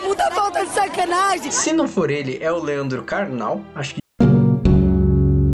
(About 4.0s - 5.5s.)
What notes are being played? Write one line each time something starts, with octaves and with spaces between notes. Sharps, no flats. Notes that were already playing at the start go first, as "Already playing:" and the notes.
A#2 C#3 F#3 A#3
C#2 F#2 C#3 F#3